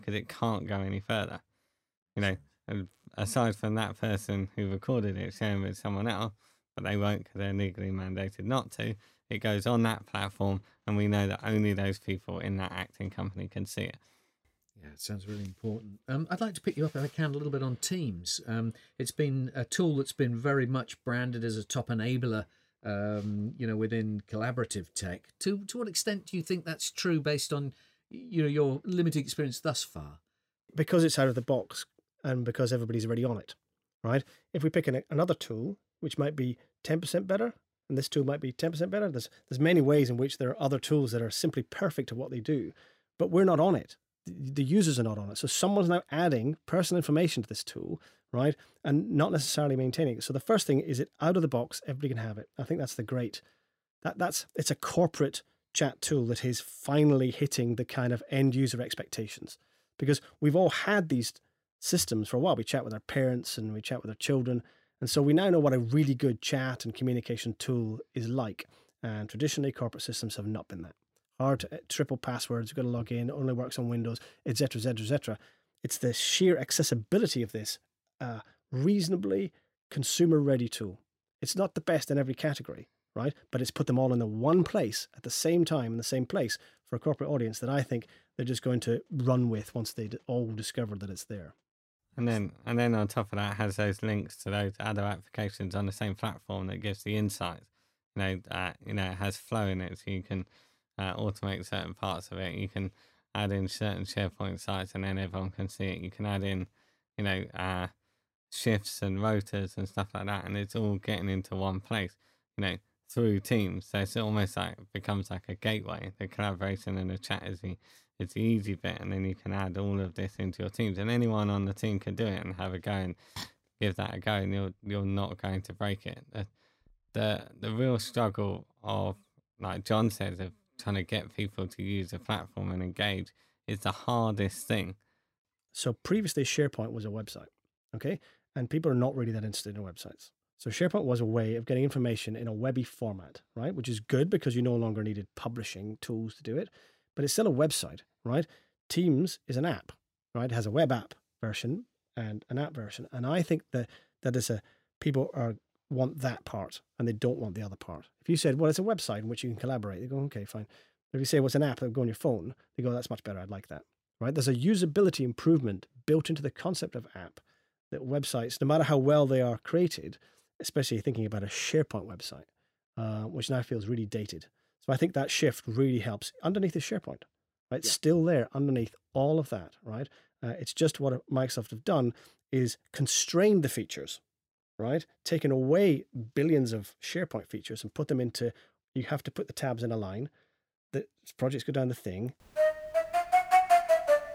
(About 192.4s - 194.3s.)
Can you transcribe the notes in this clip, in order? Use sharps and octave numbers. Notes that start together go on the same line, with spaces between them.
D#5
E5
F5
F#5
F#5
F5
E5
D5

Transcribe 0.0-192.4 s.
because it can't go any further. You know, aside from that person who recorded it sharing with someone else, but they won't because they're legally mandated not to. It goes on that platform, and we know that only those people in that acting company can see it. Yeah, it sounds really important. Um, I'd like to pick you up, if I can, a little bit on Teams. Um, it's been a tool that's been very much branded as a top enabler, um, you know, within collaborative tech. To to what extent do you think that's true, based on you know your limited experience thus far? Because it's out of the box, and because everybody's already on it, right? If we pick an, another tool which might be ten percent better, and this tool might be ten percent better, there's there's many ways in which there are other tools that are simply perfect at what they do, but we're not on it the users are not on it. So someone's now adding personal information to this tool, right? And not necessarily maintaining it. So the first thing is it out of the box, everybody can have it. I think that's the great that that's it's a corporate chat tool that is finally hitting the kind of end user expectations. Because we've all had these systems for a while. We chat with our parents and we chat with our children. And so we now know what a really good chat and communication tool is like. And traditionally, corporate systems have not been that hard uh, triple passwords, you've got to log in, only works on Windows, etc., etc., etc. It's the sheer accessibility of this uh, reasonably consumer ready tool. It's not the best in every category, right? But it's put them all in the one place at the same time in the same place for a corporate audience that I think they're just going to run with once they all discover that it's there. And then, and then on top of that, has those links to those other applications on the same platform that gives the insights. You know, uh, you know, it has flow in it, so you can uh, automate certain parts of it. You can add in certain SharePoint sites, and then everyone can see it. You can add in, you know, uh, shifts and rotors and stuff like that, and it's all getting into one place. You know, through Teams. So it's almost like becomes like a gateway. The collaboration and the chat is the it's the easy bit, and then you can add all of this into your teams, and anyone on the team can do it and have a go and give that a go, and you're you're not going to break it. The the, the real struggle of like John says of trying to get people to use a platform and engage is the hardest thing. So previously, SharePoint was a website, okay, and people are not really that interested in websites. So SharePoint was a way of getting information in a webby format, right? Which is good because you no longer needed publishing tools to do it, but it's still a website, right? Teams is an app, right? It has a web app version and an app version, and I think that that is a people are want that part and they don't want the other part. If you said, well, it's a website in which you can collaborate, they go, okay, fine. If you say, what's well, an app that go on your phone, they go, that's much better. I'd like that. Right? There's a usability improvement built into the concept of app that websites, no matter how well they are created, especially thinking about a SharePoint website, uh, which now feels really dated. So I think that shift really helps underneath is SharePoint, right? Yeah. Still there underneath all of that, right? Uh, it's just what Microsoft have done is constrain the features right? Taken away billions of SharePoint features and put them into, you have to put the tabs in a line. The projects go down the thing,